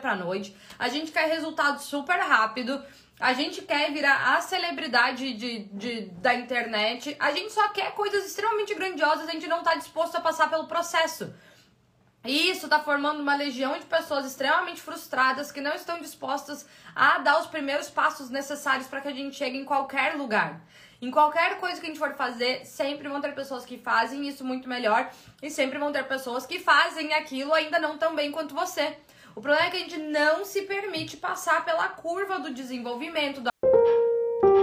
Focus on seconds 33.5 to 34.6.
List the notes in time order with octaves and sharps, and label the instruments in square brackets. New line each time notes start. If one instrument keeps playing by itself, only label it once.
[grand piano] C5
A#4
G4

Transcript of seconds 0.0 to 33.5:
pra noite. A gente quer resultado super rápido. A gente quer virar a celebridade de, de, da internet. A gente só quer coisas extremamente grandiosas. A gente não tá disposto a passar pelo processo. E isso tá formando uma legião de pessoas extremamente frustradas que não estão dispostas a dar os primeiros passos necessários para que a gente chegue em qualquer lugar. Em qualquer coisa que a gente for fazer, sempre vão ter pessoas que fazem isso muito melhor e sempre vão ter pessoas que fazem aquilo ainda não tão bem quanto você. O problema é que a gente não se permite passar pela curva do desenvolvimento, do